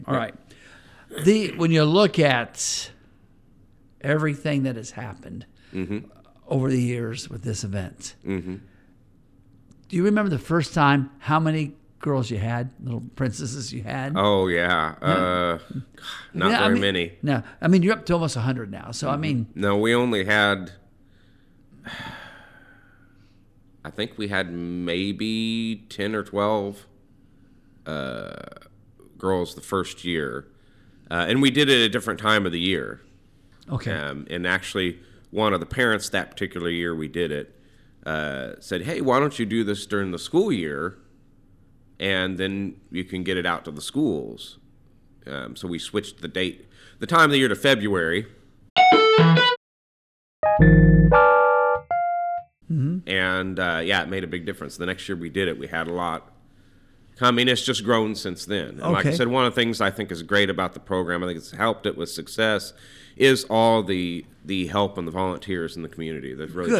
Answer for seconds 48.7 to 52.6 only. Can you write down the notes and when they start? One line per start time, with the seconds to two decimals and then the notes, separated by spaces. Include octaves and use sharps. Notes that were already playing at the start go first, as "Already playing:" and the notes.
48.78 F#5
48.93 A4
49.18 E3
49.37 B4
50.43 D#5 G#5
50.59 G#1 D#3 F3 A6
51.12 B4 D5 G#5 A5 D6 F6
51.91 F5